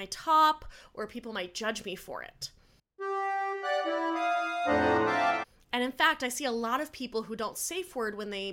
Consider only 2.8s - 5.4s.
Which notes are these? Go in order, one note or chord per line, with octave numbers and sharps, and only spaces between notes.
G4
D5 F#5 F#6
E4
F5 D#6
F2 A2 D4 C5 F#5 A#5
E5 F5 G5 A5 D6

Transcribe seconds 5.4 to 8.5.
And in fact, I see a lot of people who don't safe word when they